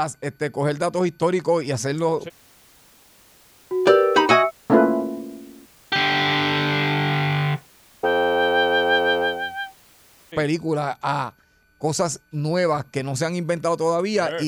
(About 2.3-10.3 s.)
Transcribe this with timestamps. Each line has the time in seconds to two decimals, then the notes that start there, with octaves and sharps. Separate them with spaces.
3.71 F#4
3.87 G4 A#4 B4 D5 E6
4.16 D#4 G4 B5
4.29 F#4 D#5 E5 G#5 E6 C#7
4.70 A3 A#3 C#4 E4 F4 B4
5.92 D3 G4
8.03 F2 G5